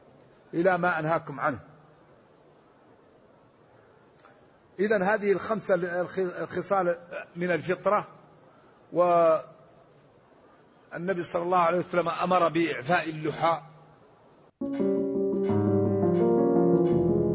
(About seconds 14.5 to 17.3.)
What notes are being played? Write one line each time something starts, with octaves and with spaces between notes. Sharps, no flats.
C#4
G3
G3
G3
G3
G#2
G3
G3
F3
A#3
C#4
F3
E3
F1
G#3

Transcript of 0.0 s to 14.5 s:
إلى ما أنهاكم عنه. إذا هذه الخمسة الخصال من الفطرة والنبي صلى الله عليه وسلم أمر بإعفاء اللحى